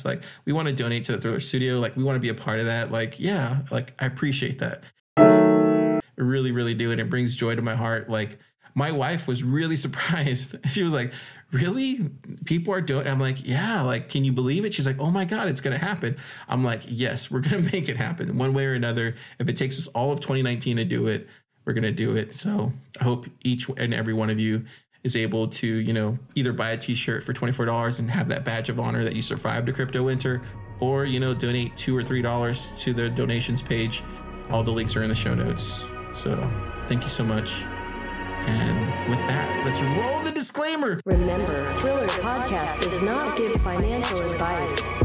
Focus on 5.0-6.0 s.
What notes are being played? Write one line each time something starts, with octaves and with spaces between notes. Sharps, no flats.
D#3 F#3 A3 E5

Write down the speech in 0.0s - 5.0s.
Like we want to donate to the Thriller Studio. Like we want to be a part of that. Like yeah, like I appreciate that.